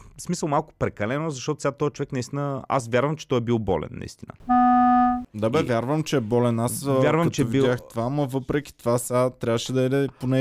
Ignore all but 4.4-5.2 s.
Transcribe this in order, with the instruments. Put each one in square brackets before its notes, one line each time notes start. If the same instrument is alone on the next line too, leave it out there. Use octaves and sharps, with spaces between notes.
[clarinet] B3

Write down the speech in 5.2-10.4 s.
Да бе, И- вярвам, че е болен. Аз Вярвам, че че бил- видях това, но въпреки това сега трябваше да иде поне